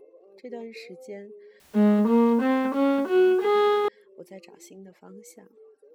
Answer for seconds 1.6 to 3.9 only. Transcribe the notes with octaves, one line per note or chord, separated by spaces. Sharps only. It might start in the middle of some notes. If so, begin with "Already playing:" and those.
G#3
A#3
C4
C#4
F#4
G#4